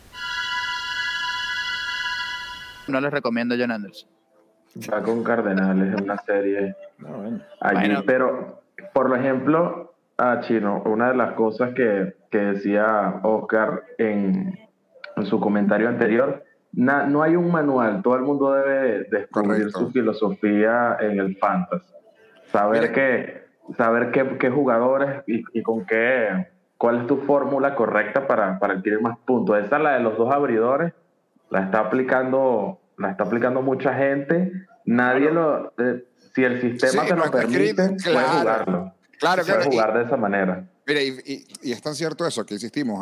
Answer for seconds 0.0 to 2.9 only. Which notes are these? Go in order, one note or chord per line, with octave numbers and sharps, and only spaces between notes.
B5 F6 F#6 G#6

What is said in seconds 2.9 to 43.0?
no les recomiendo John Anderson. Va con Cardenales en una serie No, bueno. allí. Bueno. Pero, por ejemplo, a Chino, una de las cosas que, que decía Oscar en, en su comentario anterior, na- no hay un manual, todo el mundo debe descubrir Correcto. su filosofía en el fantasy. Saber qué, saber qué, qué jugadores y, y con qué, cuál es tu fórmula correcta para, para adquirir más puntos. Esa es la de los dos abridores, la está aplicando, la está aplicando mucha gente. Nadie lo, eh, si el sistema Sí, te lo permite, claro. puedes jugarlo. Claro, Puedes claro. y- jugar de esa manera. Mira, y, y- y es tan cierto eso que insistimos,